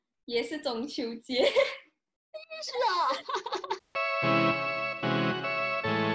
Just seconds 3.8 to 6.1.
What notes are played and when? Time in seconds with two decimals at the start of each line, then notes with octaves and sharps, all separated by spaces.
3.95 C#5 E5
4.22 C3 E3 G#3 C#4 E4
5.03 C3 E3 G#3 C#4 F#4
5.44 C#5 E5
5.84 A2 E3 G#3 A4 C#5